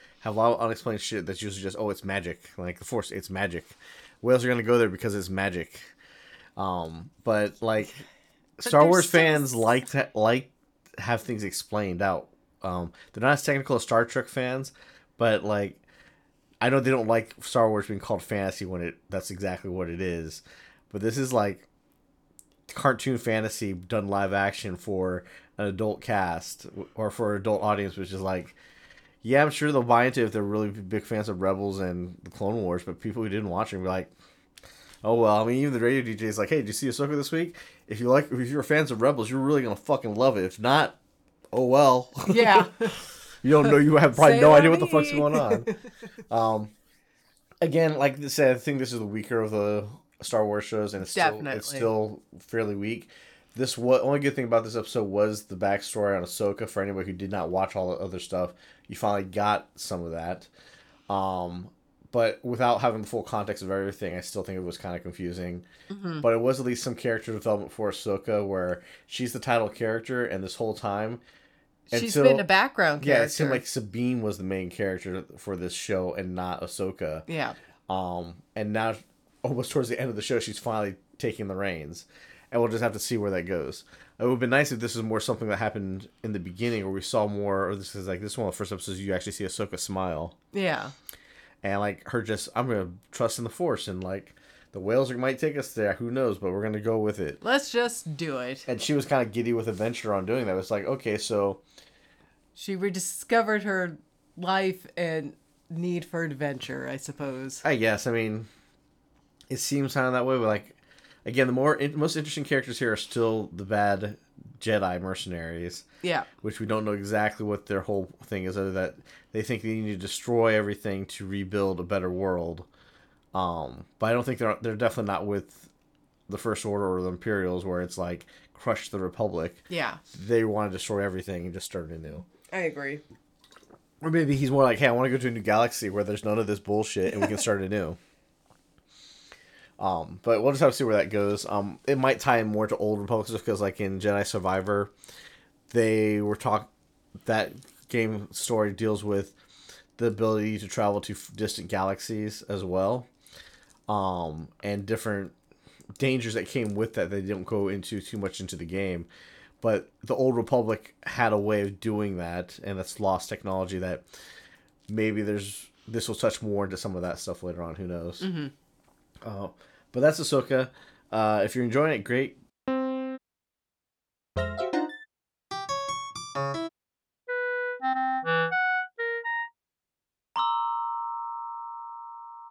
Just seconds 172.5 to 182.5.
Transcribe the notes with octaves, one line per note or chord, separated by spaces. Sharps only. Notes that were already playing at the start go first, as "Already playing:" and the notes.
C4
F2 G#3 C5 E5 F6 A#6
F#4 G4 C5 E5 F5
D4 D#4 F4 C5 F#5 A#5
A6
G4
C#5
C#6
D6
C#3
E4
B4
C4
C4
E3
F#5
A#4
A#5
A#5 C6 D6 E6